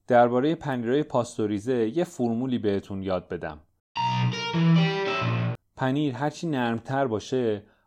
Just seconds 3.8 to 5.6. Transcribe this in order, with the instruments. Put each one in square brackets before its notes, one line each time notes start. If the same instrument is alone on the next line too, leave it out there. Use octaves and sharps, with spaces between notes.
[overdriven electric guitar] B1 A#5
A#4
E3
G4 D5
C#4 E5
A#2 F3